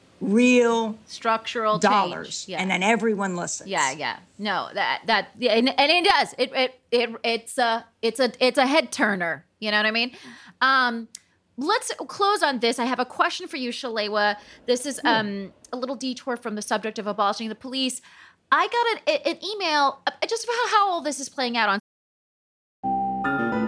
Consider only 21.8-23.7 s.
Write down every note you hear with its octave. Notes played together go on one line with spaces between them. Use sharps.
C2 G5
C#3 D#6 F6 A6
A#2
A2 B4